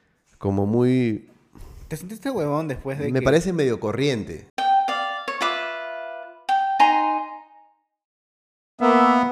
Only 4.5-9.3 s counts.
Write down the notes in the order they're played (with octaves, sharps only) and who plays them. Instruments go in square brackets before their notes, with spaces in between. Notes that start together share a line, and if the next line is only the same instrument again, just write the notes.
[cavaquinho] G5
D5 F5
C#5
F4 B4 E5 D6
G5
D#4 G#5 A#5 C6
[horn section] A#3 E5 [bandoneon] B3